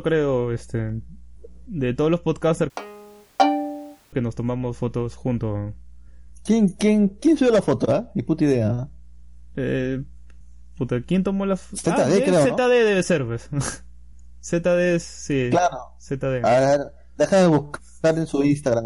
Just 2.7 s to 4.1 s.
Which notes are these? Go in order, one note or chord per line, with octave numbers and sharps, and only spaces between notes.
G#3
D4 D5 G5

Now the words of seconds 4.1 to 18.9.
que nos tomamos fotos juntos. ¿Quién, quién, quién subió la foto, ah? Ni puta idea. Eh, puta, ¿quién tomó la foto? ZD, Ah, creo, ¿no? ZD debe ser, pues. ZD es, sí. Claro. ZD. A ver, déjame buscar en su Instagram,